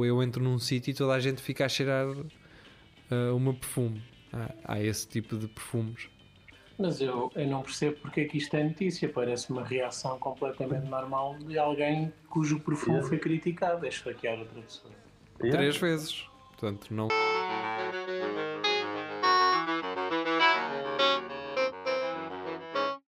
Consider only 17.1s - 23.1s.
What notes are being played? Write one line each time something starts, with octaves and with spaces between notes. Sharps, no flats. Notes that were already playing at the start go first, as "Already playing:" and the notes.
Already playing: A2 A4
F#3
F#3
A2
A2
F#3
F#3
F#3
G#2
D#3
G#2
F#3 G#4
G#2
D#3
G#2
F#2 F#4
F#2
E3
E3
F#2
F#2
E3
E3
F#3 E4
D#2
C#3
D#2
F#3 C#4
D#2
C#3
D#2
F#2 C4
F#2
E3 C4
E3
F#2
F#2
E3
E3
G#2 C#4